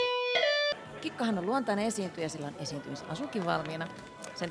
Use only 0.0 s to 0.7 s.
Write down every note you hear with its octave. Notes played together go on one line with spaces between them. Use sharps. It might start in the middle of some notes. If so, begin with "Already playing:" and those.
Already playing: B4
E5
D5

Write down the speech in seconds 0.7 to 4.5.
Kikkahan on luontainen esiintyjä, sillä on esiintymisasukin valmiina. Sen